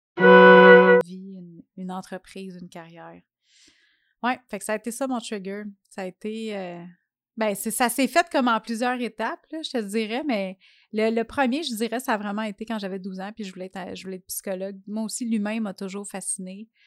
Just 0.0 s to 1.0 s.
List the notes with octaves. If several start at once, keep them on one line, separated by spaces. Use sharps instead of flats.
F#3 B4